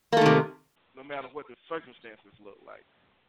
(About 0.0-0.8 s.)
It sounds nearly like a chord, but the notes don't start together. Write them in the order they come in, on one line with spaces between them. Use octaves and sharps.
A#3 A3 D#3 C3